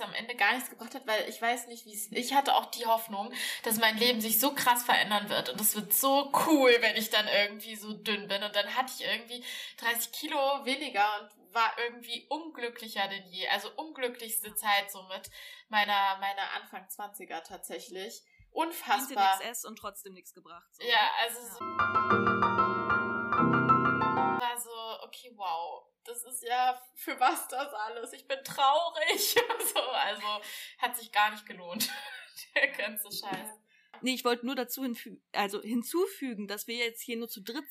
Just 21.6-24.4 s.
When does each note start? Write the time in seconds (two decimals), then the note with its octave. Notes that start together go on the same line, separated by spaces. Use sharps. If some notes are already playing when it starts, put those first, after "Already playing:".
Already playing: C6 E6
21.79 D6 F6
21.95 C6 E6
22.10 A#2 G3 A#3 D6 F6
22.27 D6 F6
22.42 A#5 D6
22.58 C6 E6
22.90 D6 F6
23.32 D6
23.38 C3 E3 A#3 C6 E6
23.53 D6 F6
23.69 C6 E6
23.85 D6 F6
24.01 A5 C6
24.17 G5 A#5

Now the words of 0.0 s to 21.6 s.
am Ende gar nichts gebracht hat, weil ich weiß nicht, wie es. Ich hatte auch die Hoffnung, dass mein Leben sich so krass verändern wird und es wird so cool, wenn ich dann irgendwie so dünn bin. Und dann hatte ich irgendwie 30 Kilo weniger und war irgendwie unglücklicher denn je. Also unglücklichste Zeit somit meiner meiner Anfang 20er tatsächlich. Unfassbar. nichts und trotzdem nichts gebracht. So. Ja, also es Ja.